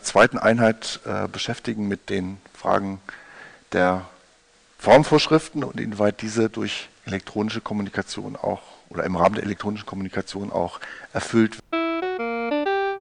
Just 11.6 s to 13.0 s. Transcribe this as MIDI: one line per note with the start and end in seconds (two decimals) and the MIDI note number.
11.73 12.00 64
12.02 12.15 66
12.18 12.48 58
12.51 12.61 62
12.66 12.93 67